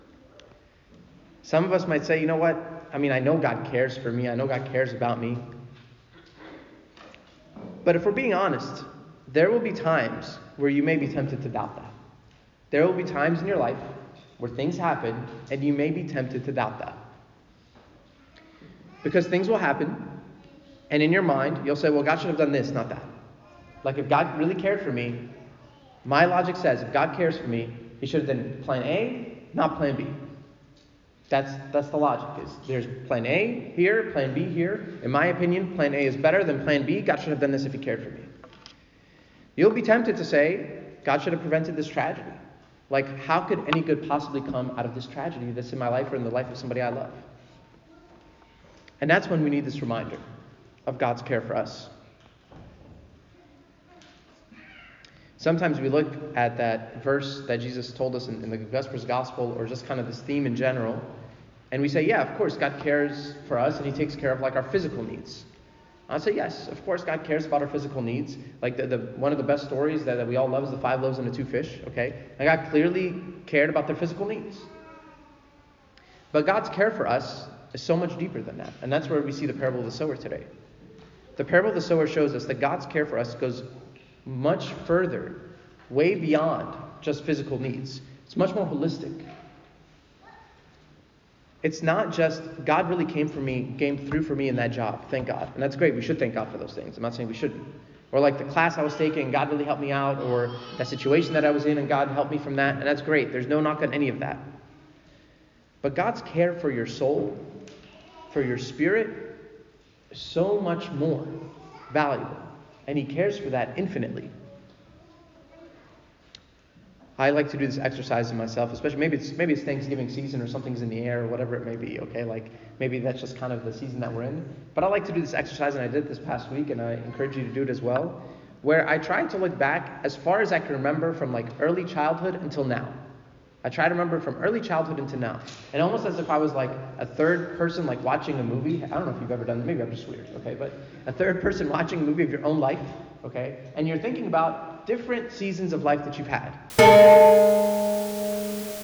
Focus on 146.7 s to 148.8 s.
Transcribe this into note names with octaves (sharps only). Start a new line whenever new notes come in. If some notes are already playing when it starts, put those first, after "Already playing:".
G#3 A4